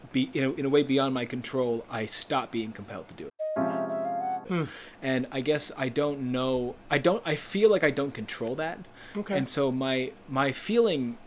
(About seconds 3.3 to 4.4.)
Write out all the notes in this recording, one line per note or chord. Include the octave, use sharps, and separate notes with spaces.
D#5
C3 F3 G#3 C#4 F4 E5
E5
E5
F5
F#5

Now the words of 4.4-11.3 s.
it. And I guess I don't know. I don't. I feel like I don't control that. Okay. And so my my feeling.